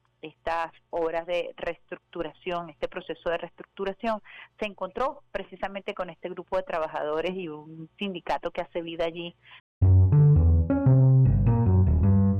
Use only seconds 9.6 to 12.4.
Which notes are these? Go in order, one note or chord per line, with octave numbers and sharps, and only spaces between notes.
F#2
D3
E2
C#4
C3
G1
A#2
F#2
D#1
G2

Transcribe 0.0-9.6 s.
estas obras de reestructuración, este proceso de reestructuración, se encontró precisamente con este grupo de trabajadores y un sindicato que hace vida allí